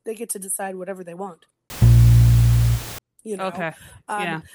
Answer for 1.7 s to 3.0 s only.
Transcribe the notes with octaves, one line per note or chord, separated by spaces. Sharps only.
A#1